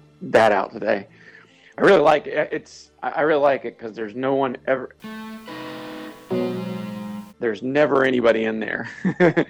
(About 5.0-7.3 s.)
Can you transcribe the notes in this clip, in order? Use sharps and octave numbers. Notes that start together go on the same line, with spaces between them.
A3
A3 D#4 B4
B2 F#3 G#3 C5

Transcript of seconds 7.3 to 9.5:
There's never anybody in there.